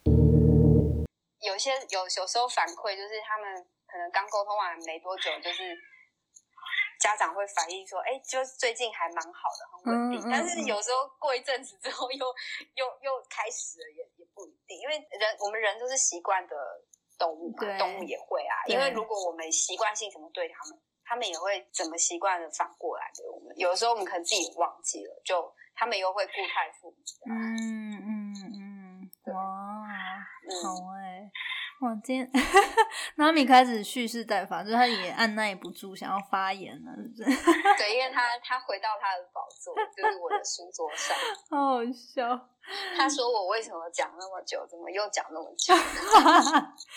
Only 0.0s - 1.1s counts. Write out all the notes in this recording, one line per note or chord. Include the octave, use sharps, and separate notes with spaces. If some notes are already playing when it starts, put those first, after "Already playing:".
D#2 A#2 D3 D#3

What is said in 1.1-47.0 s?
有些有有时候反馈，就是他们可能刚沟通完没多久，就是家长会反映说，哎，就最近还蛮好的，很稳定。但是有时候过一阵子之后，又又又开始了，也也不一定，因为人我们人都是习惯的动物嘛，动物也会啊。因为如果我们习惯性怎么对他们。他们也会怎么习惯的反过来给我们？有的时候我们可能自己忘记了，就他们又会固态复。嗯嗯嗯，哇，好哎！哇，今天纳米开始蓄势待发，就是他也按耐不住想要发言了，是不是？对，因为他他回到他的宝座，就是我的书桌上，好好笑。他说我为什么讲那么久，怎么又讲那么久？